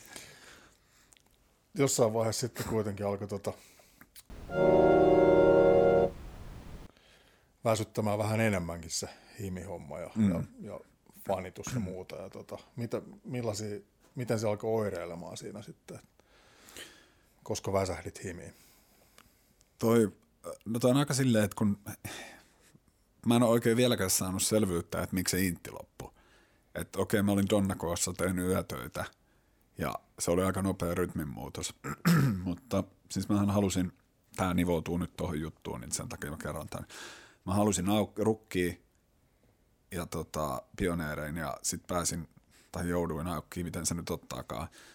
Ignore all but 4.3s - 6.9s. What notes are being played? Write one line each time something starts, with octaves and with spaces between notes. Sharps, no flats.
D#2 A#2 D#3 F#3 F5